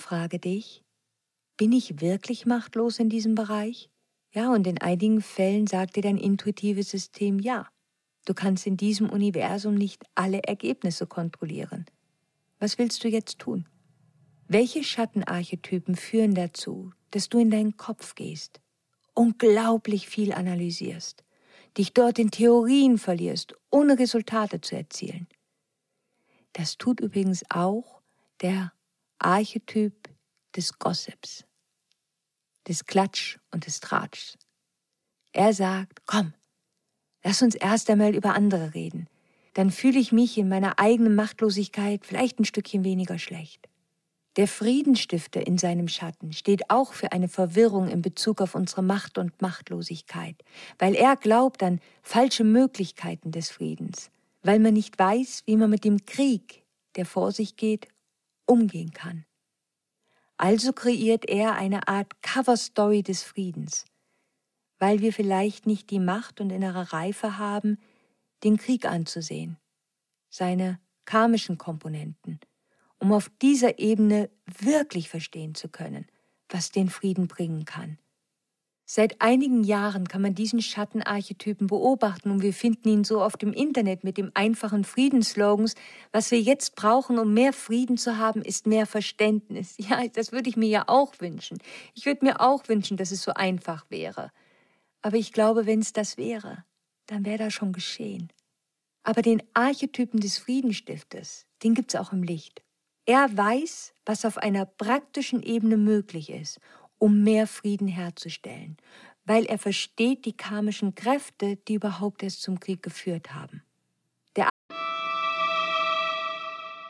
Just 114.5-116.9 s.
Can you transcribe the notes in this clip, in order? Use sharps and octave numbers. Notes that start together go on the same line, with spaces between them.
E5 D6